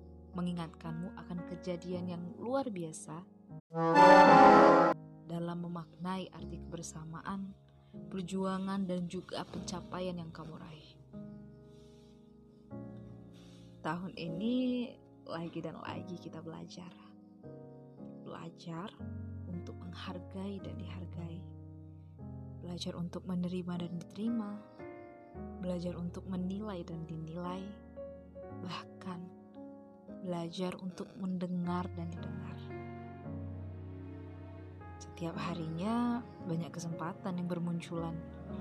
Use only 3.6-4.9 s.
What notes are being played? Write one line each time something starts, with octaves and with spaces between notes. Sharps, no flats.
E3
F#3 G3 D4 A5
E3 F3 G#3 C4 C#4